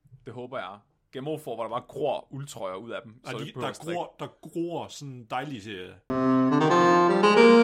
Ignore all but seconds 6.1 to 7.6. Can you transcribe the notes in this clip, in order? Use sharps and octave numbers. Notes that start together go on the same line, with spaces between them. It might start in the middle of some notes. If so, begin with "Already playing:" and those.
Already playing: C3
D3
D#3
F3
G3
G#3
A#3